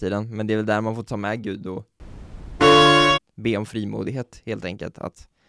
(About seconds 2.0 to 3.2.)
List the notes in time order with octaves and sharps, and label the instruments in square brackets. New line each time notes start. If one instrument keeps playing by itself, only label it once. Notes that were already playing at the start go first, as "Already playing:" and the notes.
[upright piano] D3 [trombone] F4 [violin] C#5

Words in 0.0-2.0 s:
tiden, men det är väl där man får ta med Gud och